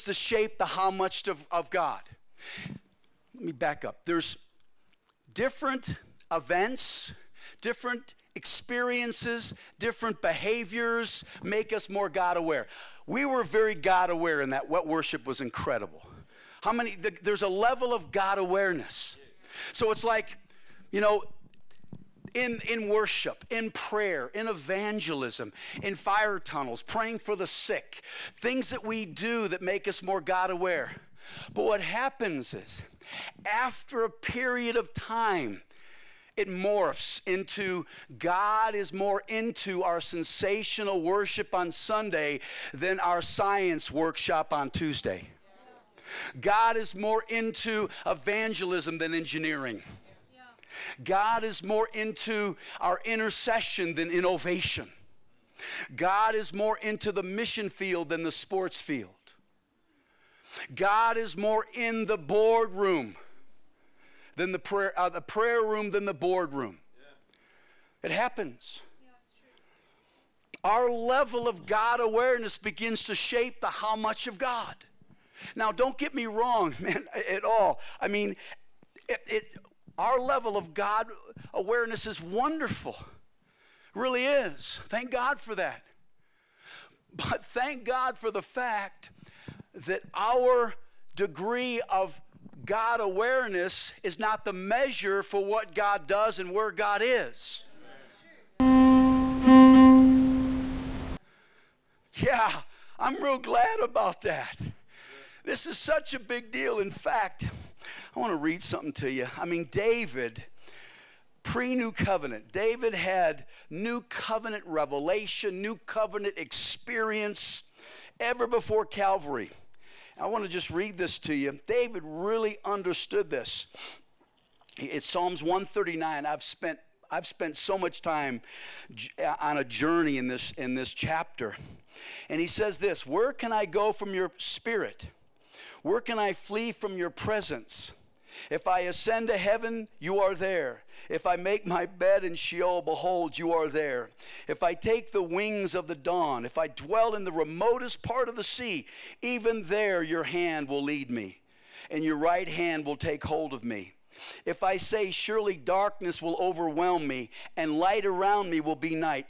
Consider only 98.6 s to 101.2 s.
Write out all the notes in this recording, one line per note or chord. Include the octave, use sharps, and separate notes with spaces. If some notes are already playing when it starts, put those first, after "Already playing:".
Already playing: C4
C4